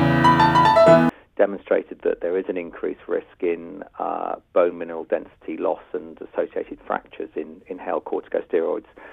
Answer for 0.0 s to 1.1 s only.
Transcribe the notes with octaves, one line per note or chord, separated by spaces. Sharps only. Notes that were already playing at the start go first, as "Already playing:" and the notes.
Already playing: E2 C#3 E3 B3
B5
A5
B5
A5
E5
E3 B3 E5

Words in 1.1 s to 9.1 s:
demonstrated that there is an increased risk in uh, bone mineral density loss and associated fractures in inhaled corticosteroids.